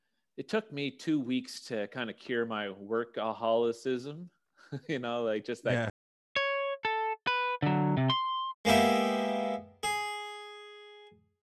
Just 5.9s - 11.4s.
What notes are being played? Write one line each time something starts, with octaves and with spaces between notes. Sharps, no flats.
C#5
A4
B4
D3 F#3
C3
C6
G#3 A#3 B3 G4 E5
G#4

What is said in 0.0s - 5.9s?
it took me two weeks to kind of cure my workaholicism. you know, like just that yeah.